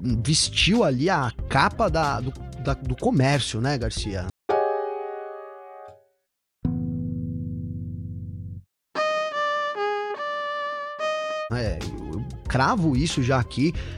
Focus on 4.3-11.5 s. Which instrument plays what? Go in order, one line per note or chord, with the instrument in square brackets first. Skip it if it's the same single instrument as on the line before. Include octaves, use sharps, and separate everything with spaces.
[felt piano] G4 G#4 C#5 D#5 F#5 G#5
[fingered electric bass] F#1 A2 E3 B3
[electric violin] D#5
D5
G#4
D5
D#5